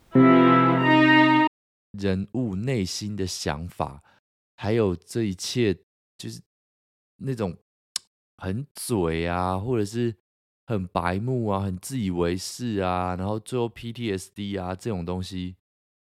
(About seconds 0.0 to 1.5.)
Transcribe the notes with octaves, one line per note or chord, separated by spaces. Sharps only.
C3 E3 F3 E4
D#4 A#5